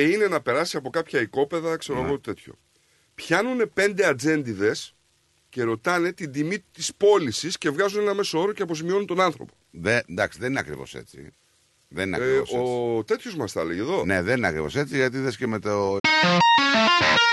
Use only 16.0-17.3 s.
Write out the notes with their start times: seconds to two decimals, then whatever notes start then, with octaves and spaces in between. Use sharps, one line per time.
16.05 D#4
16.23 F3
16.41 A#5
16.58 C#4
16.74 A3
16.87 F4
17.01 D#2
17.16 A#4